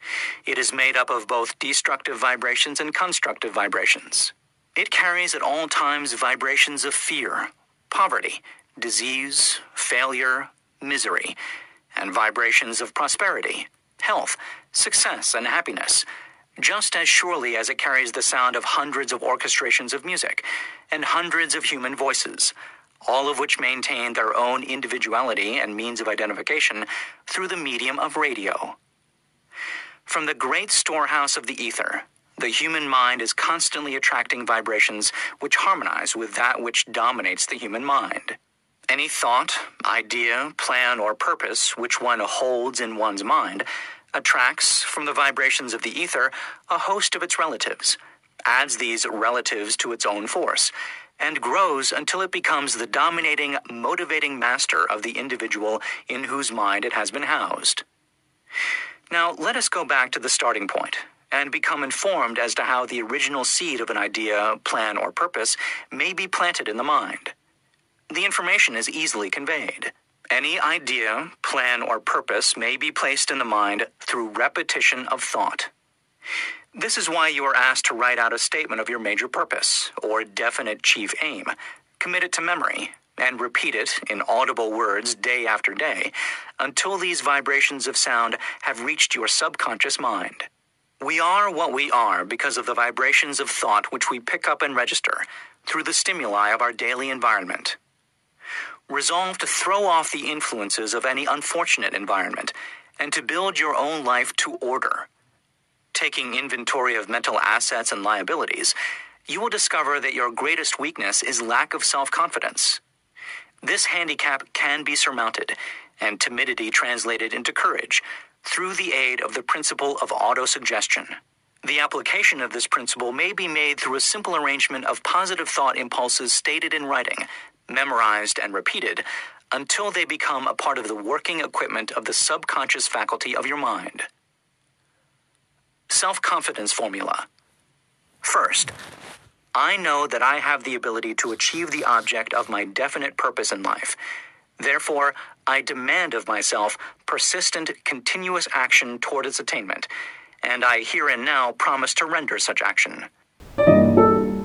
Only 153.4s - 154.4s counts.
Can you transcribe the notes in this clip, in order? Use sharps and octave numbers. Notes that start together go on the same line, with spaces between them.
D5
G2 E3 G3 A#3 D#5
A4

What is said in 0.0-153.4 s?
It is made up of both destructive vibrations and constructive vibrations. It carries at all times vibrations of fear, poverty, disease, failure, misery, and vibrations of prosperity, health, success, and happiness, just as surely as it carries the sound of hundreds of orchestrations of music and hundreds of human voices all of which maintain their own individuality and means of identification through the medium of radio. From the great storehouse of the ether, the human mind is constantly attracting vibrations which harmonize with that which dominates the human mind. Any thought, idea, plan, or purpose which one holds in one's mind attracts, from the vibrations of the ether, a host of its relatives, adds these relatives to its own force, and grows until it becomes the dominating, motivating master of the individual in whose mind it has been housed. Now, let us go back to the starting point and become informed as to how the original seed of an idea, plan, or purpose may be planted in the mind. The information is easily conveyed. Any idea, plan, or purpose may be placed in the mind through repetition of thought. This is why you are asked to write out a statement of your major purpose, or definite chief aim, commit it to memory, and repeat it in audible words day after day until these vibrations of sound have reached your subconscious mind. We are what we are because of the vibrations of thought which we pick up and register through the stimuli of our daily environment. Resolve to throw off the influences of any unfortunate environment and to build your own life to order taking inventory of mental assets and liabilities, you will discover that your greatest weakness is lack of self confidence. This handicap can be surmounted, and timidity translated into courage, through the aid of the principle of autosuggestion. The application of this principle may be made through a simple arrangement of positive thought impulses stated in writing, memorized, and repeated until they become a part of the working equipment of the subconscious faculty of your mind. Self confidence formula. First, I know that I have the ability to achieve the object of my definite purpose in life. Therefore, I demand of myself persistent, continuous action toward its attainment, and I here and now promise to render such action.